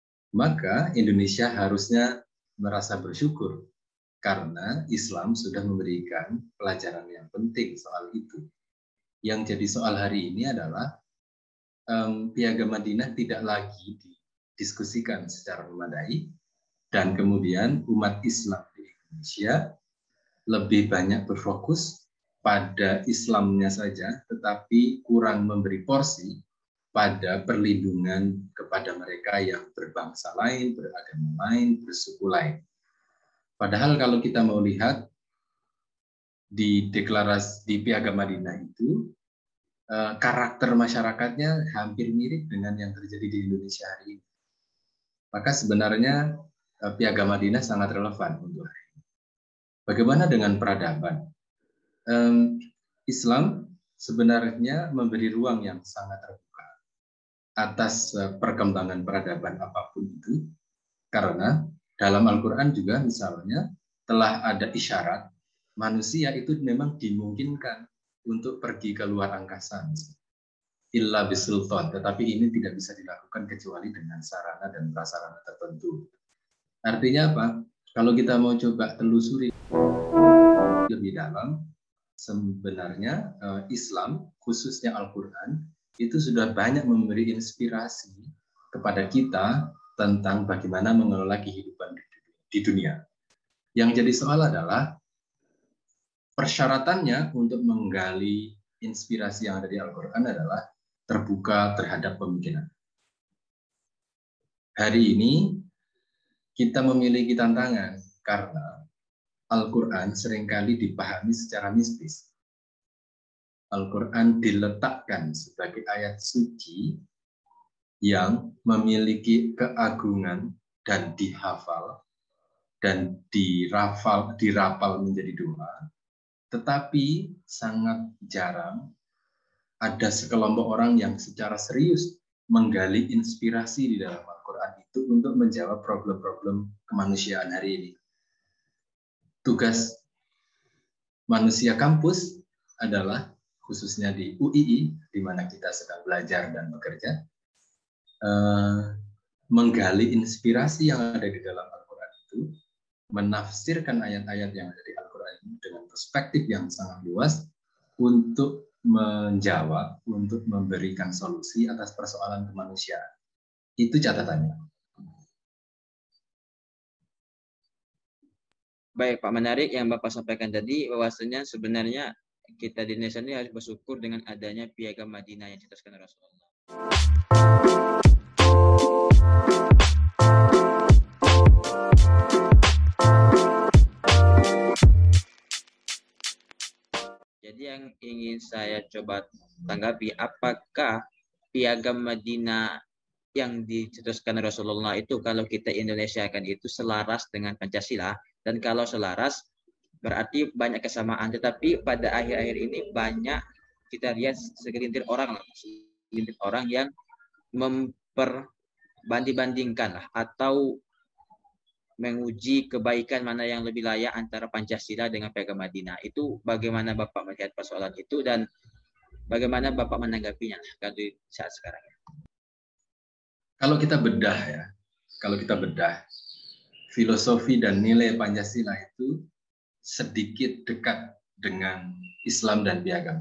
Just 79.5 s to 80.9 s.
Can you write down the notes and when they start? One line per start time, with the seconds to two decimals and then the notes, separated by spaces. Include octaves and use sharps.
79.71 E2 B2 F#3 B3
80.13 E2 D3 A#3 E4
80.55 F#2 E3 G3 B3 D4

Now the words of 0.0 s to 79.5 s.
maka Indonesia harusnya merasa bersyukur karena Islam sudah memberikan pelajaran yang penting soal itu. Yang jadi soal hari ini adalah um, Piagam Madinah tidak lagi didiskusikan secara memadai, Dan kemudian umat Islam di Indonesia lebih banyak berfokus pada Islamnya saja, tetapi kurang memberi porsi pada perlindungan kepada mereka yang berbangsa lain, beragama lain, bersuku lain. Padahal kalau kita mau lihat di deklarasi di Piagam Madinah itu eh, karakter masyarakatnya hampir mirip dengan yang terjadi di Indonesia hari ini. Maka sebenarnya eh, Piagam Madinah sangat relevan untuk hari ini. Bagaimana dengan peradaban? Islam sebenarnya memberi ruang yang sangat terbuka atas eh, perkembangan peradaban apa pun itu, karena dalam Al-Quran juga misalnya telah ada isyarat manusia itu memang dimungkinkan untuk pergi ke luar angkasa. Illa bisultan, tetapi ini tidak bisa dilakukan kecuali dengan sarana dan prasarana tertentu. Artinya apa? Kalau kita mau coba telusuri